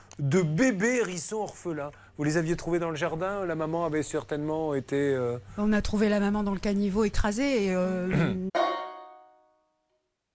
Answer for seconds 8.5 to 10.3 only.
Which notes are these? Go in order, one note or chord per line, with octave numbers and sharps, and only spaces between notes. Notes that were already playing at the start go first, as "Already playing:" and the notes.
D#4 F#4 C#5 F5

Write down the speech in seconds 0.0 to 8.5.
de bébés hérissons orphelins. Vous les aviez trouvés dans le jardin La maman avait certainement été. euh, On a trouvé la maman dans le caniveau écrasée et, euh,